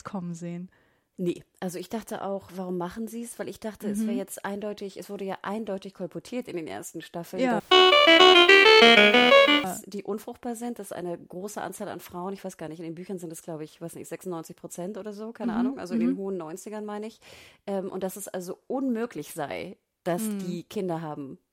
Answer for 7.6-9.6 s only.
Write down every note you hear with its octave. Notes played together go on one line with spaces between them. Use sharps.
F#4
D5
E4
F#4
F4
G4
A4
A#3
G#3
B3
C#5
D4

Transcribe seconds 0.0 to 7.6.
kommen sehen? Nee, also ich dachte auch, warum machen sie es? Weil ich dachte, mhm. es wäre jetzt eindeutig, es wurde ja eindeutig kolportiert in den ersten Staffeln, ja.